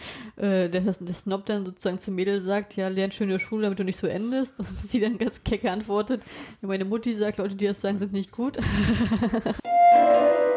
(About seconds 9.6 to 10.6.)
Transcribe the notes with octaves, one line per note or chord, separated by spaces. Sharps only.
F5
C4 D4 E4 D5
D#4 B4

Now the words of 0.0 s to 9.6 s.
der, äh, der, der Snob dann sozusagen zum Mädel sagt, ja, lern schön in der Schule, damit du nicht so endest. Und sie dann ganz kecke antwortet, ja, meine Mutti sagt, Leute, die das sagen, sind nicht gut.